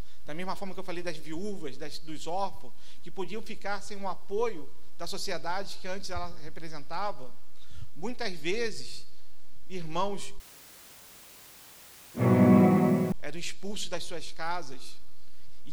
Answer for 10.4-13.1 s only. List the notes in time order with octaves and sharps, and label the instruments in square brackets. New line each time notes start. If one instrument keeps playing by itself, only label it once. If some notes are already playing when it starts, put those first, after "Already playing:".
[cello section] G#2 B2 E3 F#3 G3